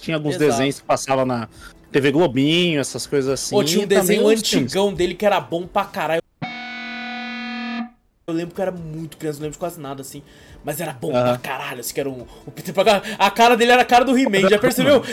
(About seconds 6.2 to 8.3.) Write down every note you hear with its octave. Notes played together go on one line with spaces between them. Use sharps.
A#3 F#5